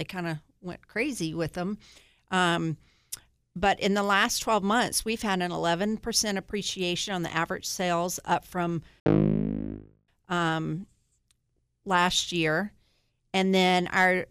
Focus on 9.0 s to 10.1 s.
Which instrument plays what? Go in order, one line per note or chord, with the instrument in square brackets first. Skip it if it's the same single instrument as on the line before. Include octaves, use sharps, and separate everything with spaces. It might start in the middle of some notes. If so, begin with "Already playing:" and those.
[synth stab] G#1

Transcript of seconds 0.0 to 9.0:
They kind of went crazy with them. Um, but in the last 12 months, we've had an 11% appreciation on the average sales up from